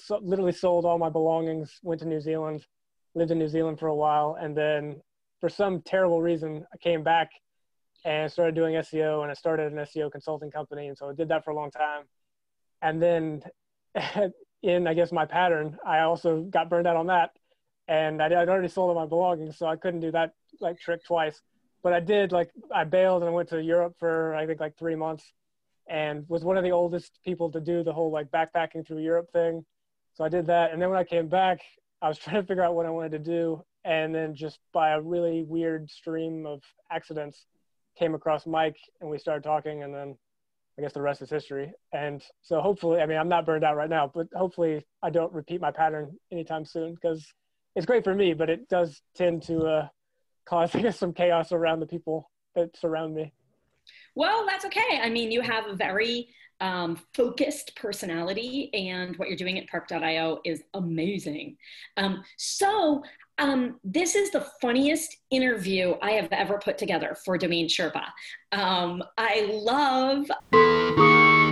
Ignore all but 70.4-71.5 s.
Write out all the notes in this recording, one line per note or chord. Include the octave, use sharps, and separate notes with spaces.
E3 B3 A4 C6 B6
D#3 A#3 E4 G#4 C#6 D#6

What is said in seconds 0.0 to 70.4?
so, literally sold all my belongings, went to New Zealand, lived in New Zealand for a while, and then for some terrible reason, I came back and started doing SEO, and I started an SEO consulting company, and so I did that for a long time. And then, in I guess my pattern, I also got burned out on that, and I'd already sold all my belongings, so I couldn't do that like trick twice. But I did like I bailed and I went to Europe for I think like three months, and was one of the oldest people to do the whole like backpacking through Europe thing. So I did that, and then when I came back, I was trying to figure out what I wanted to do, and then just by a really weird stream of accidents, came across Mike, and we started talking, and then I guess the rest is history. And so hopefully, I mean, I'm not burned out right now, but hopefully I don't repeat my pattern anytime soon because it's great for me, but it does tend to uh, cause I guess some chaos around the people that surround me. Well, that's okay. I mean, you have a very um, focused personality, and what you're doing at Park.io is amazing. Um, so, um, this is the funniest interview I have ever put together for Domain Sherpa. Um, I love